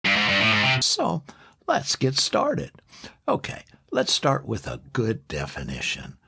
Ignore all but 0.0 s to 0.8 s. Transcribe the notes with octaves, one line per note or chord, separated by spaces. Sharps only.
G2
G#2
G2
A2
G#2
C3